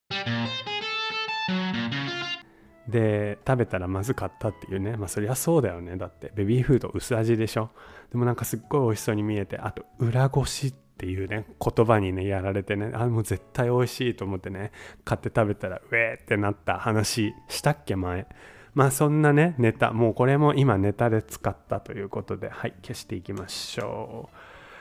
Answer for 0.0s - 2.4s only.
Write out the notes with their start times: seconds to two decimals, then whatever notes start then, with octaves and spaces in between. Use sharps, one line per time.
0.11 G3
0.26 A#2
0.45 C5
0.67 G#4
0.82 A4
1.12 A4
1.29 A5
1.48 F#3
1.74 A#2
1.92 C#3
2.08 F4
2.22 F4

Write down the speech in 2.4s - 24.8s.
で食べたらまずかったっていうねまあそりゃそうだよね。だってベビーフード薄味でしょ。でもなんかすっごい美味しそうに見えてあと裏ごしっていうね言葉にねやられてねあもう絶対美味しいと思ってね買って食べたらうえーってなった話したっけ前。まあそんなねネタもうこれも今ネタで使ったということではい消していきましょう。